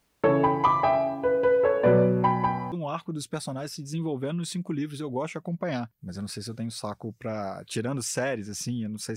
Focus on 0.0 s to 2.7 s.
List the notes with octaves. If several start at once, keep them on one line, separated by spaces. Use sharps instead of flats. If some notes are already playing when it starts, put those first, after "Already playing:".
C#3 E3 A4 C#5
G5 B5
B5 D6
E5 G5
B4
B4
A4 C#5
B2 F#3 B4 D5
G5 B5
G5 B5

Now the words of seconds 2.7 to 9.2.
um arco dos personagens se desenvolvendo nos cinco livros. Eu gosto de acompanhar. Mas eu não sei se eu tenho saco para Tirando séries, assim, eu não sei